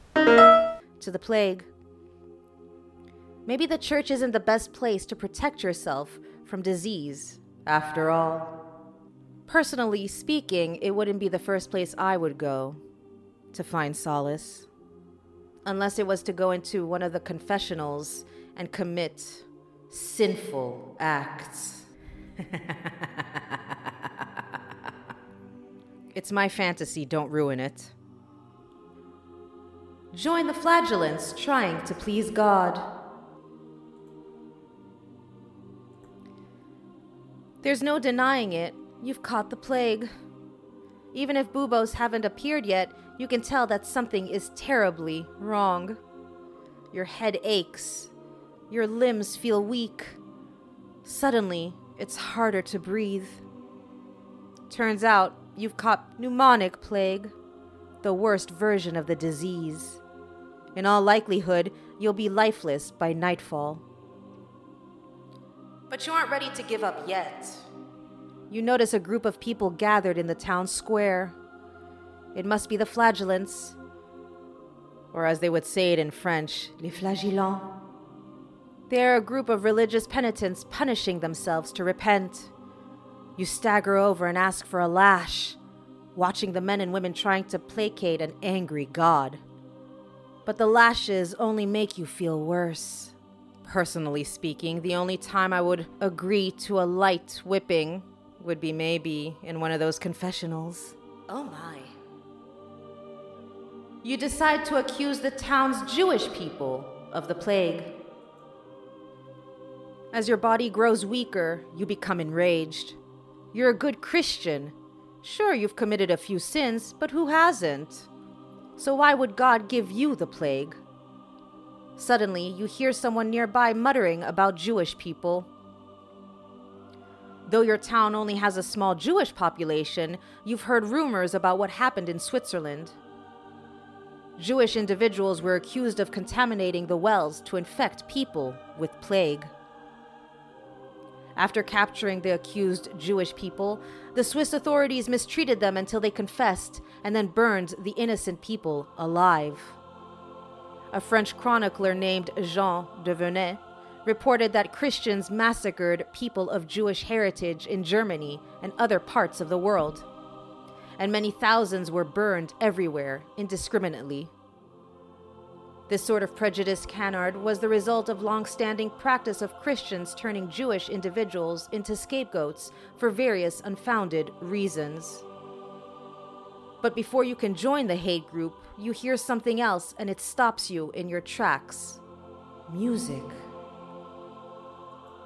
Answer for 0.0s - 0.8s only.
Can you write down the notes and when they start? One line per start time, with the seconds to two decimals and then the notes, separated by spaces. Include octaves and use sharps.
0.16 D#4
0.27 A#3
0.38 E5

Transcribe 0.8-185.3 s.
to the plague. Maybe the church isn't the best place to protect yourself from disease, after all. Personally speaking, it wouldn't be the first place I would go to find solace. Unless it was to go into one of the confessionals and commit sinful acts. it's my fantasy, don't ruin it. Join the flagellants trying to please God. There's no denying it, you've caught the plague. Even if buboes haven't appeared yet, you can tell that something is terribly wrong. Your head aches, your limbs feel weak. Suddenly, it's harder to breathe. Turns out you've caught pneumonic plague, the worst version of the disease. In all likelihood, you'll be lifeless by nightfall. But you aren't ready to give up yet. You notice a group of people gathered in the town square. It must be the flagellants, or as they would say it in French, les flagellants. They are a group of religious penitents punishing themselves to repent. You stagger over and ask for a lash, watching the men and women trying to placate an angry God. But the lashes only make you feel worse. Personally speaking, the only time I would agree to a light whipping would be maybe in one of those confessionals. Oh my. You decide to accuse the town's Jewish people of the plague. As your body grows weaker, you become enraged. You're a good Christian. Sure, you've committed a few sins, but who hasn't? So why would God give you the plague? Suddenly, you hear someone nearby muttering about Jewish people. Though your town only has a small Jewish population, you've heard rumors about what happened in Switzerland. Jewish individuals were accused of contaminating the wells to infect people with plague. After capturing the accused Jewish people, the Swiss authorities mistreated them until they confessed and then burned the innocent people alive. A French chronicler named Jean de Venette reported that Christians massacred people of Jewish heritage in Germany and other parts of the world, and many thousands were burned everywhere indiscriminately. This sort of prejudice canard was the result of long-standing practice of Christians turning Jewish individuals into scapegoats for various unfounded reasons. But before you can join the hate group, you hear something else and it stops you in your tracks. Music.